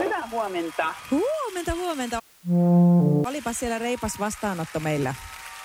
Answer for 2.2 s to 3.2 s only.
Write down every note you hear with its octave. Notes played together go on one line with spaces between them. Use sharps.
F3
D3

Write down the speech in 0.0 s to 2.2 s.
hyvää huomenta. Huomenta, huomenta.